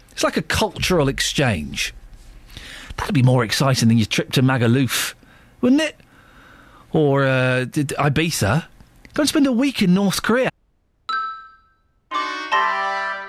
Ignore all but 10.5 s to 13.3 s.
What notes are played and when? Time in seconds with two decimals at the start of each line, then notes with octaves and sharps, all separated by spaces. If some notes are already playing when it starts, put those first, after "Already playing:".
11.09 E6 G6
12.11 D4 D#4 F#4 C6 D6
12.52 G3 G4 D5 E5 A5 B5 C6 A#6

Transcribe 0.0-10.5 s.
It's like a cultural exchange. That'd be more exciting than your trip to Magaluf, wouldn't it? Or uh, Ibiza. Go and spend a week in North Korea.